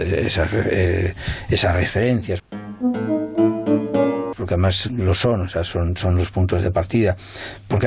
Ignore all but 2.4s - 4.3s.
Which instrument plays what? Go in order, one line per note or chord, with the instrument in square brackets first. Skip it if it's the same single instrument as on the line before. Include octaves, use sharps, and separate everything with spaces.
[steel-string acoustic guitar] G#2
[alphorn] B3
[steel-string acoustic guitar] A2
[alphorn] D#4
[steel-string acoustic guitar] A2 [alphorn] E4
[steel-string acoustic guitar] A2 [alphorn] D4
[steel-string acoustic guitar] A#2 [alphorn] C#4